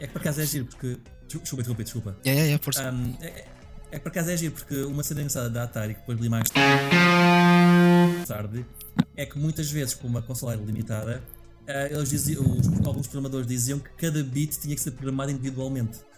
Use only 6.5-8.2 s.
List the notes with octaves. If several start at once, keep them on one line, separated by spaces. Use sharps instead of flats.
C#3
F3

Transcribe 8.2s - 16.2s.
tarde, é que muitas vezes, como a consola limitada, uh, eles diziam, os, alguns programadores diziam que cada bit tinha que ser programado individualmente.